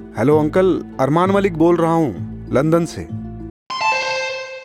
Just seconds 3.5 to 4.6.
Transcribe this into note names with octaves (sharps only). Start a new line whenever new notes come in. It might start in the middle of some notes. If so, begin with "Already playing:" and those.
C6
A5
C5
C5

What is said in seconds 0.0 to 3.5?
hello, uncle. Armaan Malik बोल रहा हूँ, लंदन से।